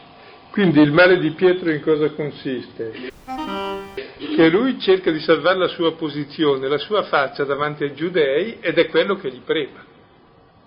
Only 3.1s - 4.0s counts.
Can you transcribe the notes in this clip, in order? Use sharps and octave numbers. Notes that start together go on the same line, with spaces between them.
C4
D#4
G3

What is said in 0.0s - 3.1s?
Quindi il male di Pietro in cosa consiste?